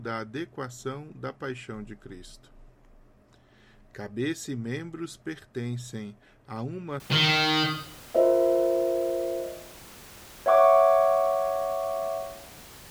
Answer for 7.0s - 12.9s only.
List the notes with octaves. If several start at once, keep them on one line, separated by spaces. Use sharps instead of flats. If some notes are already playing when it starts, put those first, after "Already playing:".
D#3
F4 A#4 C5 D#5 E5
C#5 E5 F#5 C#6 D6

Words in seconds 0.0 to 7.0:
da adequação da paixão de Cristo. Cabeça e membros pertencem a uma